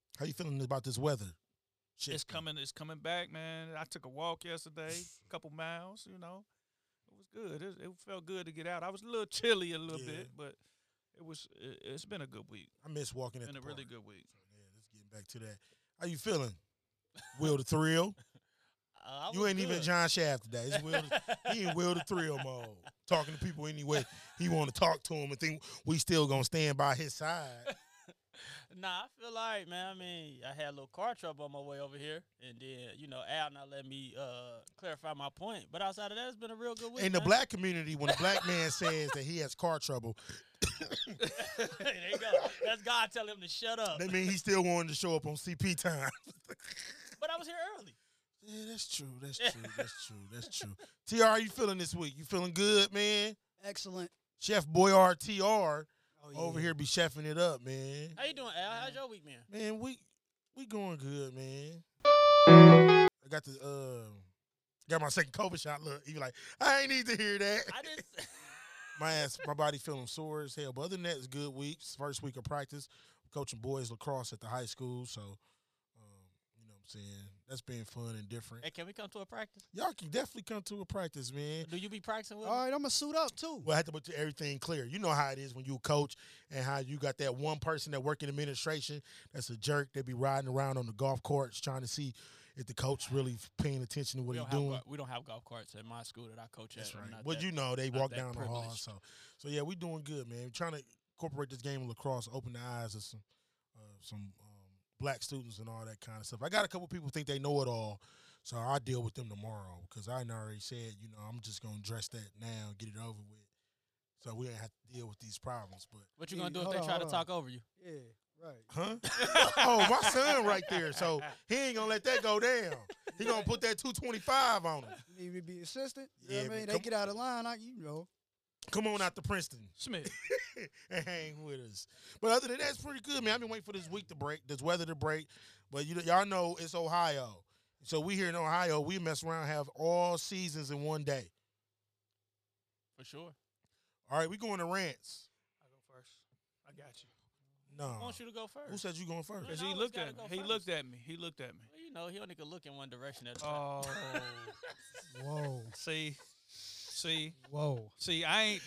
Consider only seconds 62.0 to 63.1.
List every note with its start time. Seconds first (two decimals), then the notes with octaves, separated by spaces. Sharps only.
62.05 D5
62.47 E3 F#3
62.69 F#4 B4
62.89 G#4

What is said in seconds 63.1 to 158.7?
I got the uh got my second COVID shot. Look, he be like, I ain't need to hear that. I just my ass, my body feeling sore as hell. But other than that, it's good weeks. First week of practice, coaching boys lacrosse at the high school. So, um, you know what I'm saying? That's been fun and different. hey, can we come to a practice? Y'all can definitely come to a practice, man. Do you be practicing with? All me? right, I'm gonna suit up too. Well, I have to put everything clear. You know how it is when you coach and how you got that one person that work in administration that's a jerk. They be riding around on the golf courts trying to see if the coach really paying attention to what we he's don't have doing. go- we don't have golf carts at my school that I coach at. That's I'm right. Well, that- you know they walk that down the hall, so so yeah, we doing good, man. We're trying to incorporate this game of lacrosse, open the eyes of some uh, some um, black students and all that kind of stuff. I got a couple people think they know it all, so I deal with them tomorrow because I already said, you know, I'm just gonna dress that now, get it over with, so we ain't have to deal with these problems. But What you gonna do if they on, try to on. talk over you? Yeah, right. huh? oh, my son right there, so he ain't gonna let that go down. He gonna put that 225 on him. You need me to be assistant? You Yeah, know what I mean? They get out of line, I, you know. Come on out to Princeton. Smith. and hang with us. But other than that, it's pretty good, man. I've been waiting for this week to break, this weather to break. But you y'all know it's Ohio. So we here in Ohio, we mess around, have all seasons in one day. For sure. All right, we going to rants. I go first. I got you. No. I No. want you to go first. Who said you going first? Cause he looked at me. He first. looked at me. He looked at me. Well, you know, he only could look in one direction at a time. Oh, Whoa. see, See, Whoa. see, I ain't.